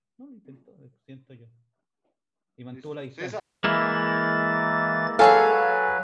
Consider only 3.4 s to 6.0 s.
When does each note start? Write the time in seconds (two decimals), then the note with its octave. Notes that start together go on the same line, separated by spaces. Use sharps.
3.64 E3 G#3 A#3 E4 A6
5.19 F#3 G#4 A4 B4 C#5 F5 G#5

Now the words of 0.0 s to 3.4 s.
No lo intentó, siento yo. Y mantuvo la distancia.